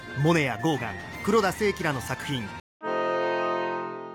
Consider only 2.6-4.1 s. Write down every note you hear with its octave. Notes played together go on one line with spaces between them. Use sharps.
C3 F3 A3 D#4